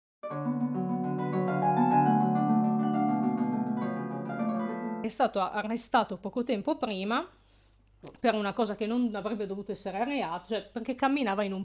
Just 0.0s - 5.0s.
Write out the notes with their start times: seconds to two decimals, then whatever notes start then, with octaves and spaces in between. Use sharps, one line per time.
0.23 D5
0.30 D3 C#5
0.45 B3
0.60 B3
0.74 F#3
0.89 B3
1.04 D3
1.18 D3 B4
1.32 F#3 C#5
1.47 D3 F5
1.61 D3 G#5
1.77 B3 A5
1.90 D3 G#5
2.05 A3 F#5
2.20 F#3
2.35 D4
2.49 A3
2.64 D4
2.79 D4 F#5
2.93 D4 F5
3.08 B2
3.23 B2
3.37 B2
3.52 A3
3.66 A3
3.77 F3 B4 C#5
3.96 C#3
4.11 C#3
4.25 C#3 F5
4.39 A3 D5
4.49 C#5
4.54 F3
4.59 B4
4.69 A3 A4
4.83 A3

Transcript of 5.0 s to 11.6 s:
è stato arrestato poco tempo prima per una cosa che non avrebbe dovuto essere reato, cioè perché camminava in un